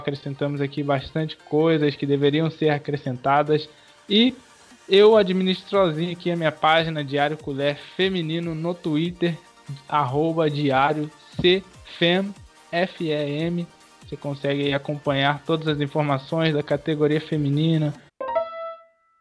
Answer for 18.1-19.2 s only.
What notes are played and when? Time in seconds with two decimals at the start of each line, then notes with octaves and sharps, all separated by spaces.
18.21 C5
18.28 A#5
18.35 E5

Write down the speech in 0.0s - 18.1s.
Acrescentamos aqui bastante coisas que deveriam ser acrescentadas. E eu administro sozinho aqui a minha página Diário Colher Feminino no Twitter, arroba diário CFEM, F-E-M. Você consegue acompanhar todas as informações da categoria feminina,